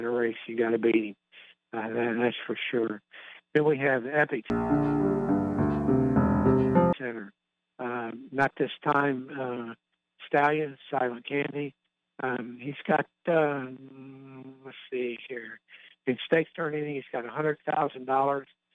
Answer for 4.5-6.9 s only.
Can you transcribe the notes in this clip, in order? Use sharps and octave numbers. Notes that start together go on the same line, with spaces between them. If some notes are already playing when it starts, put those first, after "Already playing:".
Already playing: A#1
D3
G3
G2
D2
C3
E1
C3
F3